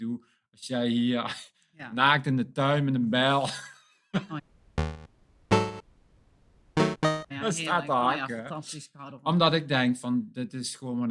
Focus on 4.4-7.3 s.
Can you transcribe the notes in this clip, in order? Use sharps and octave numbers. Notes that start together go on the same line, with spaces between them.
D#2
G#2 F#3 A4
D#3 F#3 A3
D#3 D#5